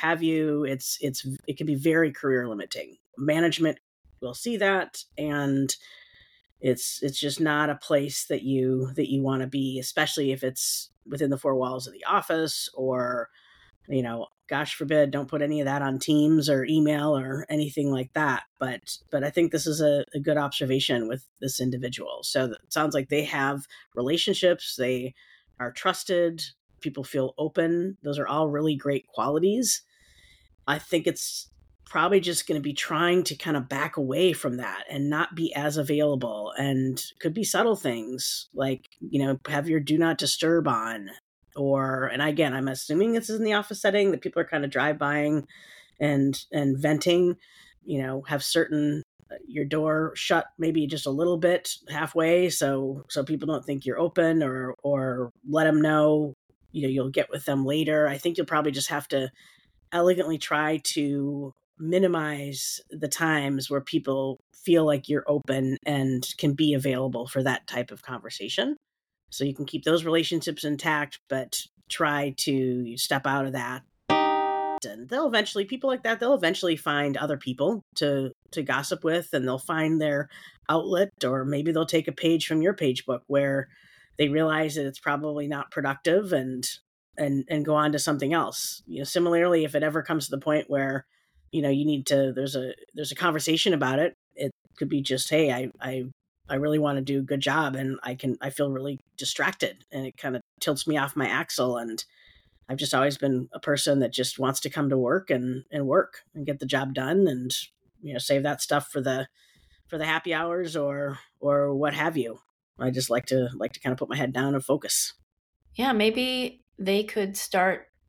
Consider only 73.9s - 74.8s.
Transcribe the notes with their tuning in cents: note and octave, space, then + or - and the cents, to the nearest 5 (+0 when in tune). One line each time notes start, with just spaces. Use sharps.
D#4 +0 G4 +0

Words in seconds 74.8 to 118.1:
And they'll eventually, people like that, they'll eventually find other people to to gossip with and they'll find their outlet or maybe they'll take a page from your page book where they realize that it's probably not productive and and and go on to something else you know similarly if it ever comes to the point where you know you need to there's a there's a conversation about it it could be just hey i i i really want to do a good job and i can i feel really distracted and it kind of tilts me off my axle and i've just always been a person that just wants to come to work and and work and get the job done and you know save that stuff for the for the happy hours or or what have you i just like to like to kind of put my head down and focus Yeah, maybe they could start